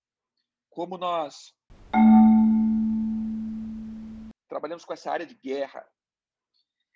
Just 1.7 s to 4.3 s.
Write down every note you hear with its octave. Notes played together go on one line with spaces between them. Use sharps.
D2 A3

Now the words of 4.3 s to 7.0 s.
trabalhamos com essa área de guerra,